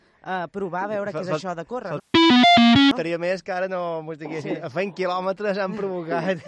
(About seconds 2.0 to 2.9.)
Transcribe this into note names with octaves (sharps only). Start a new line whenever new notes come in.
E4
B3
F5
A#3
C#4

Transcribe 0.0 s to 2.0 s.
a provar a veure què és això de córrer, no?